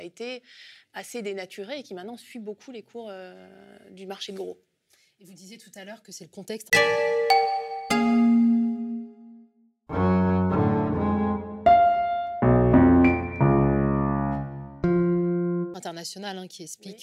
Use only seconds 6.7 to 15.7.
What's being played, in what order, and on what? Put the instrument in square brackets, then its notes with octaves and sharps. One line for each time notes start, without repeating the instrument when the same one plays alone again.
[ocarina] A#4 [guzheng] D5 G#5 A5 [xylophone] B6
[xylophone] G5
[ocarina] A#3 [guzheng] G#4 F5
[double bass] F#2 F#3
A2 D3
F2 G#3
[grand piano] F5
B1
F2
D7
C#2
[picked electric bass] F3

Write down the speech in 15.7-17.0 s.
international hein, qui explique